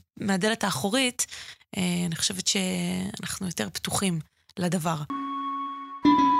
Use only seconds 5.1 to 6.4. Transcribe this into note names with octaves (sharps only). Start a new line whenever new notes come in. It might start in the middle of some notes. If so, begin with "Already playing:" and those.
Already playing: C#4 C#6
D4 B5
C#4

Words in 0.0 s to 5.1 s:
מהדלת האחורית, אני חושבת שאנחנו יותר פתוחים לדבר.